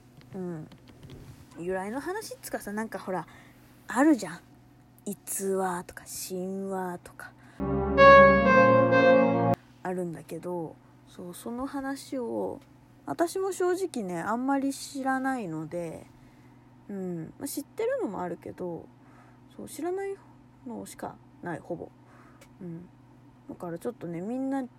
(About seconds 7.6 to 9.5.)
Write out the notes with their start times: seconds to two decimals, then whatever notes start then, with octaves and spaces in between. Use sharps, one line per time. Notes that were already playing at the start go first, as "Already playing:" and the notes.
Already playing: C#2 C#3 G3 C#4
7.98 C#5
8.45 A#2 F3 A#3 C#4 C5
8.92 C5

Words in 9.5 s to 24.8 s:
あるんだけどそうその話を私も正直ねあんまり知らないのでうん、まあ、知ってるのもあるけどそう知らないのしかないほぼ。うん。だからちょっとねみんな